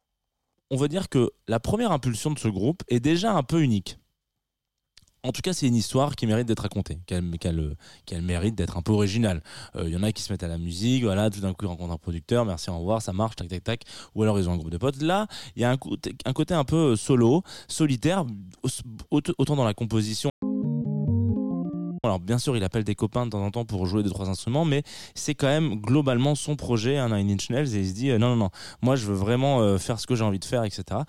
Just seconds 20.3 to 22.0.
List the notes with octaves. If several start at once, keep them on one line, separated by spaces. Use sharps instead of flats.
G#3 C4
D3 A#3
D3 G#3
G2 A#3
G#3
C4
F3
D4
F3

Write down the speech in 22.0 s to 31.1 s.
Alors bien sûr, il appelle des copains de temps en temps pour jouer deux trois instruments, mais c'est quand même globalement son projet, un Nine Inch Nails, et il se dit non non non, moi je veux vraiment faire ce que j'ai envie de faire, etc.